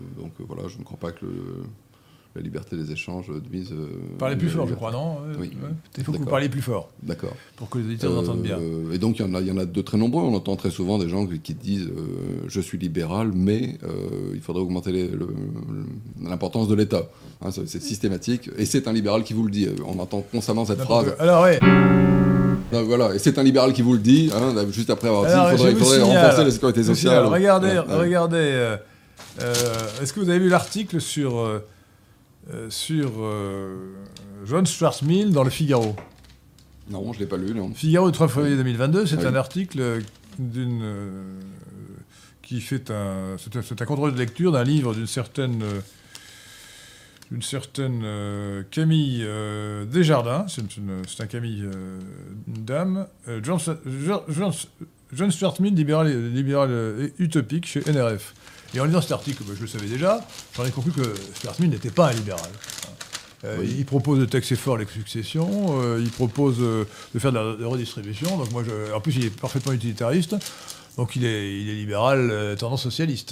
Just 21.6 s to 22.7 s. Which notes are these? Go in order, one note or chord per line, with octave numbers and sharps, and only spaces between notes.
C2 F#3 G3 C#4 D4